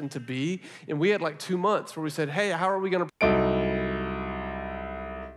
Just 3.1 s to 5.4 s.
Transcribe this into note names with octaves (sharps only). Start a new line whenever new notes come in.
C2 F#3 D#4 A4 D7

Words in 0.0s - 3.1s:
and to be. And we had like two months where we said, Hey, how are we going to